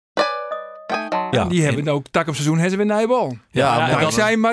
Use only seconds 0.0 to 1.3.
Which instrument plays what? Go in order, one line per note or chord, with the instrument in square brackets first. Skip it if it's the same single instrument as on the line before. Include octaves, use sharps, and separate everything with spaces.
[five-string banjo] B4 D5 G#5 [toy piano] C#5
[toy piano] D#5 D#6
[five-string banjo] A3 G5 G#5 [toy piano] D#4 D#6
[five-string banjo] F#3 [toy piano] D#5 A5 C6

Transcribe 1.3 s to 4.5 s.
Ja. Die hebben ook tak op seizoen hebben ze weer nijbal. Ja, ja, ja ik zei maar.